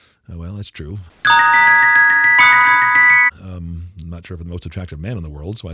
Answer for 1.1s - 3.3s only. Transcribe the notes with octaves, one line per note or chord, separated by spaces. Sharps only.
A#5 D#6 F#6 G#6
A#6
B6
G#6
A#6
G#6
A#6
B6
B5 D#6 F#6 C#7
A#6
G#6
A#6
B6
C#7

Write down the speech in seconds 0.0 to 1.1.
Uh, well, that's true.